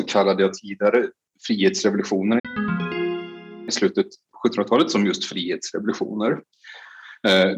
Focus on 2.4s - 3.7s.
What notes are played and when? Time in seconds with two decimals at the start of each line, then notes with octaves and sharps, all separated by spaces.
2.45 B3
2.56 G#3
2.68 F3
2.80 G#4
2.92 F4